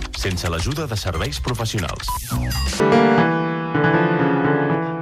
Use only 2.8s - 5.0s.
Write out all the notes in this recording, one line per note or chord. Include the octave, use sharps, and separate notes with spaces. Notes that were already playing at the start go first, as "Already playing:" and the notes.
Already playing: D3 E3 G3 A3
A#3
E3
D3
E3
F3
C#3
D3
E3